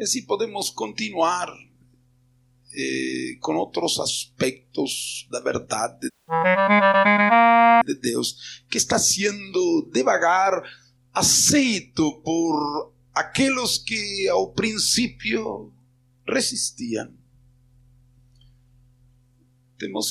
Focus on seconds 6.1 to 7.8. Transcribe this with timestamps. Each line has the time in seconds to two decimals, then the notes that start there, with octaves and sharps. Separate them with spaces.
6.31 E3
6.44 F#3
6.56 G3
6.69 G#3
6.80 G3
6.94 G3
7.05 G#3
7.18 G#3
7.30 A#3